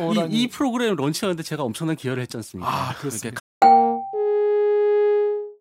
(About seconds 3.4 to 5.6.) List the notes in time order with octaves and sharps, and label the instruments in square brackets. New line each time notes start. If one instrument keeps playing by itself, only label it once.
[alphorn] A#3 [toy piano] G5
[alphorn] G#4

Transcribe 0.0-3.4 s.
이, 이 프로그램 런칭하는데 제가 엄청난 기여를 했지 않습니까? 아, 그렇습니다.